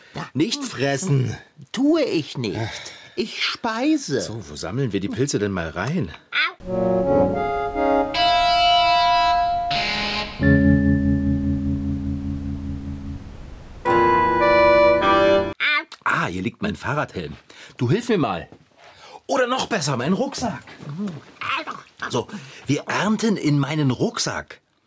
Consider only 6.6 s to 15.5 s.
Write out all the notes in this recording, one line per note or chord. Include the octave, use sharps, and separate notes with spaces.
A#2 F#3
E2 G#2 D3 F#3 C#4
G#4 F5
C#4 D#4 G#4 F5
E4 F5
D3 G#3
E2 C#3 G#3 C#4 A6
F2 A#2 E3 F4 B4
D5
G2 G3 E4 D5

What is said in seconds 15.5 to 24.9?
Ah, hier liegt mein Fahrradhelm. Du hilf mir mal. Oder noch besser, mein Rucksack. So, wir ernten in meinen Rucksack.